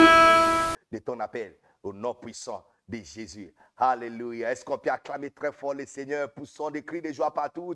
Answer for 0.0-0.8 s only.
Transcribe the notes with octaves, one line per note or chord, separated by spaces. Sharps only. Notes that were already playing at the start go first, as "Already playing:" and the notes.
Already playing: E4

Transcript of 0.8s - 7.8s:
de ton appel au nom puissant de Jésus. Alléluia. Est-ce qu'on peut acclamer très fort le Seigneur, poussons des cris de joie partout où